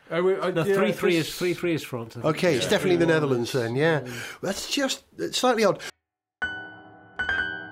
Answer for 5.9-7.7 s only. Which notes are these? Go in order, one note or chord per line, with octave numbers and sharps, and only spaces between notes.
F#6
F#6
G6
F#6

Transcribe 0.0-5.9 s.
Oh, we- uh, No, yeah, three three is three three is France. I think. Okay, it's Yeah. definitely the Netherlands then, yeah. That's just it's slightly odd.